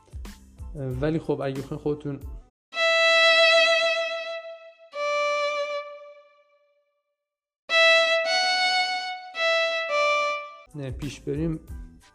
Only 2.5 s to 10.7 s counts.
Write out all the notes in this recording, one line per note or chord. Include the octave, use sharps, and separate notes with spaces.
E5
D5
E5
F#5
E5
D5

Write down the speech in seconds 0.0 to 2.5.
ولی خب اگه خودتون